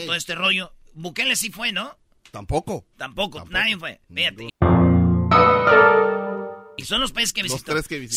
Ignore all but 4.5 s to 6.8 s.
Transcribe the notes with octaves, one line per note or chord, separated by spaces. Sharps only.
F2 A#2 F3
G3 B4 D#5 D#6 E6 C#7
A4 A#4 D5 F6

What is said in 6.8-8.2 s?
y son los países que Los visitó. tres que visitó.